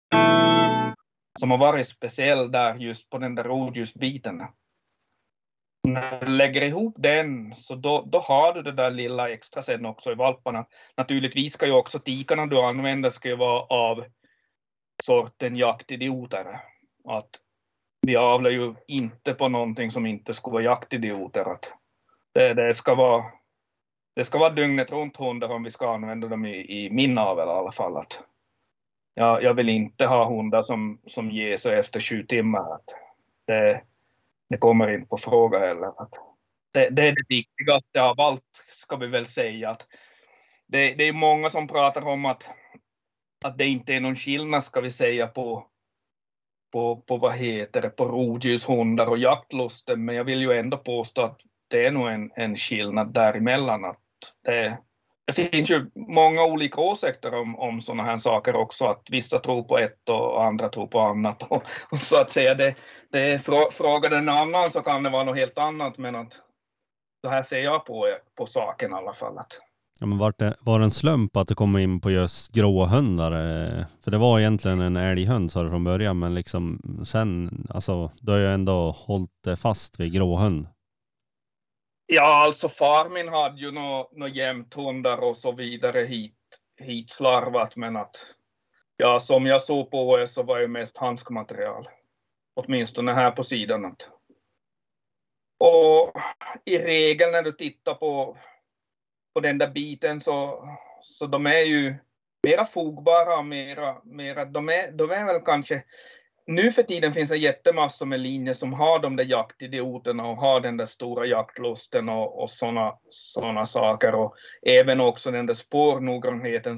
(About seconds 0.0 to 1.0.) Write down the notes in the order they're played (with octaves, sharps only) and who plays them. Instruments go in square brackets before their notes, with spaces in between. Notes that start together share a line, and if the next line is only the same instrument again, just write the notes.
[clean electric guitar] B1 A3 [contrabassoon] E3 [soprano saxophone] A4 [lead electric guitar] E5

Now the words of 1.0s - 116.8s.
som har varit speciell där just på den där rådjursbiten. När du lägger ihop den, så då, då har du det där lilla extra sen också i valparna. Naturligtvis ska ju också tikarna du använder ska ju vara av sorten jaktidioter. Att vi avlar ju inte på någonting som inte skulle vara jaktidioter. Att det, det, ska vara, det ska vara dygnet runt hundar om vi ska använda dem i, i min avel i alla fall. Att jag, jag vill inte ha hundar som, som ger sig efter sju timmar. Att det, det kommer inte på fråga heller. Att det, det är det viktigaste av allt, ska vi väl säga. Att det, det är många som pratar om att att det inte är någon skillnad ska vi säga på, på, på vad heter det, på rovdjurshundar och jaktlusten, men jag vill ju ändå påstå att det är nog en, en skillnad däremellan. Att det, eh, det finns ju många olika åsikter om, om sådana här saker också, att vissa tror på ett och andra tror på annat. Och, och så att säga, det, det frågar en annan så kan det vara något helt annat, men att så här ser jag på, på saken i alla fall. Att, Ja, men var det, var det en slump att det kom in på just gråhundar? Eh, för det var egentligen en älghund sa du från början, men liksom sen, alltså, du har ju ändå hållit fast vid gråhund. Ja, alltså far min hade ju några nå jämthundar och så vidare hit, hit slarvat, men att ja, som jag såg på det så var det mest handskmaterial. Åtminstone här på sidan. Och i regel när du tittar på på den där biten så, så de är ju mera fogbara och mera, mera de, är, de är väl kanske nu för tiden finns det jättemassor med linjer som har de där jaktidioterna och har den där stora jaktlusten och, och sådana såna saker och även också den där spårnoggrannheten